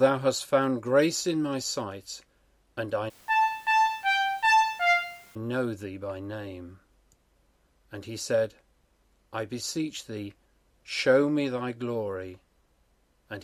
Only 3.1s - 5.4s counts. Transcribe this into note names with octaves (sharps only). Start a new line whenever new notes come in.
A5
A5
G5
A5
F5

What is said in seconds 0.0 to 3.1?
thou hast found grace in my sight, and I